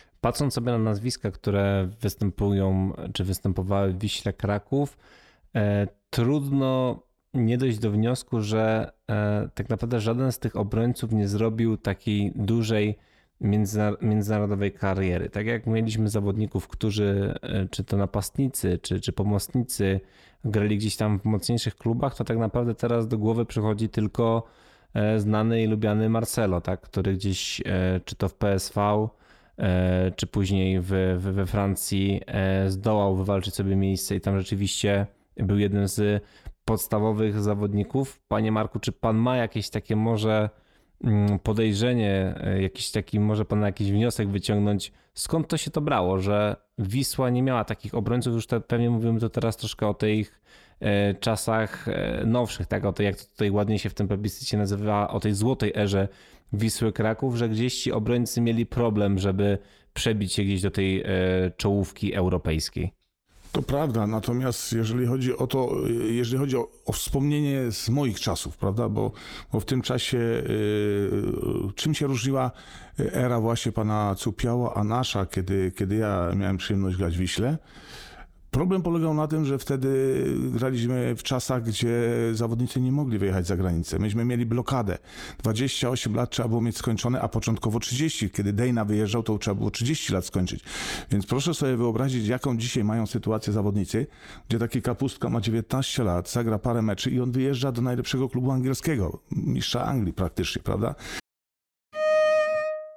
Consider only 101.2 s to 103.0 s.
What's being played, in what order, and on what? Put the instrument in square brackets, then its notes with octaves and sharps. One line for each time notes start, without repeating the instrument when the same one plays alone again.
[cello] D#5